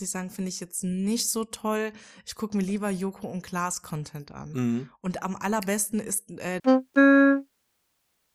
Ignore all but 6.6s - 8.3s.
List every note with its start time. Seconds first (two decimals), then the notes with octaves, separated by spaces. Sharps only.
6.67 C4
6.97 C#4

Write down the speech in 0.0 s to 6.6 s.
ich sagen, finde ich jetzt nicht so toll. Ich gucke mir lieber Joko und Klaas Content an. Mhm. Und am allerbesten ist äh,